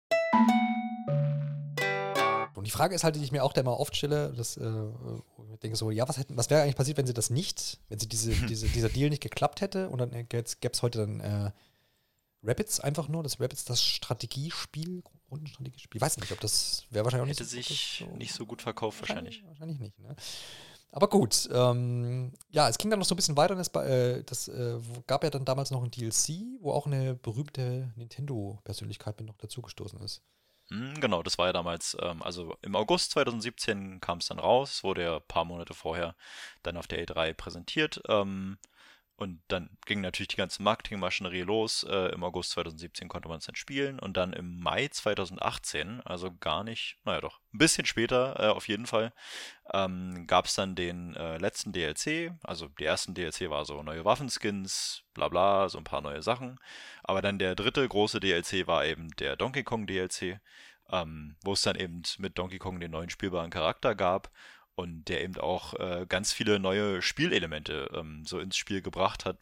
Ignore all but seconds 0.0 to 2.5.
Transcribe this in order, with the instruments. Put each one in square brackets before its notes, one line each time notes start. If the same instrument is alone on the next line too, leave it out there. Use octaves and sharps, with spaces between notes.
[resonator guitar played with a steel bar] E5
[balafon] A3 A#3 B5
[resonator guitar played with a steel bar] F#5
[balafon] D3
[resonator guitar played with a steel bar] G3 B4
A2 G4 C#5